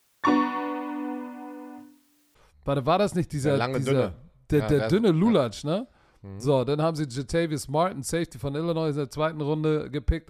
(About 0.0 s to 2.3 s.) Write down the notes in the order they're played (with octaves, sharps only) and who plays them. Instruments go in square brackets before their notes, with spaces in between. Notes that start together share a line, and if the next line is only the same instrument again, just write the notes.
[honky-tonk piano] B3 D4 A#5 C#6 A6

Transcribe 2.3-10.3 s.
Warte, war das nicht dieser, der lange, dieser, dünne. Der, Ja, der der- dünne Lulatsch, ne? Mhm. So, dann haben sie Jatavius Martin, Safety von Illinois, in der zweiten Runde gepickt.